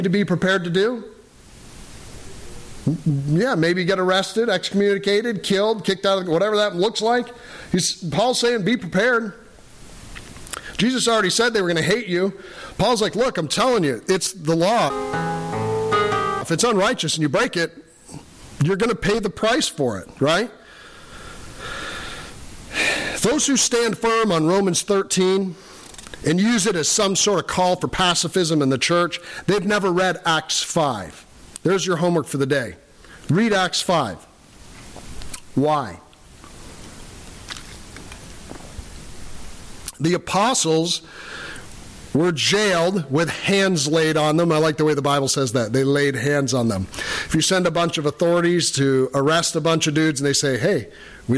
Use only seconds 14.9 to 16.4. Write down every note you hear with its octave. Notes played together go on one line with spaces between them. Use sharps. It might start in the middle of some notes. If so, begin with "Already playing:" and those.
Already playing: C4 G#4
E3
A2
G#3 G#4
G4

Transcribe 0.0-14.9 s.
to be prepared to do? Yeah, maybe get arrested, excommunicated, killed, kicked out of whatever that looks like. He's, Paul's saying be prepared. Jesus already said they were going to hate you. Paul's like, look, I'm telling you, it's the law.